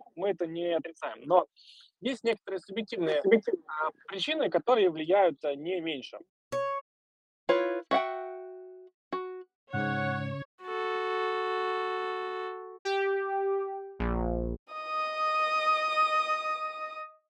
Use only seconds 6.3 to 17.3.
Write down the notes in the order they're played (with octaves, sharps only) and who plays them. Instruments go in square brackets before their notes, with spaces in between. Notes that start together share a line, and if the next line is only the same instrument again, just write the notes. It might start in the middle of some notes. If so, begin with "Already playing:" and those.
[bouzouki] C#5
[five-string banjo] E4 F4 B4 C#5
F#4 E5 F#5 G5
F#4
[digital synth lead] G#2 [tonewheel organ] C#3 [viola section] C#5 [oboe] F#5
[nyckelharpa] F#4 A4
[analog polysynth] G4
A#1
[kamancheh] D#5 D#6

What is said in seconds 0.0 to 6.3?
мы это не отрицаем. Но есть некоторые субъективные а, причины, которые влияют не меньше.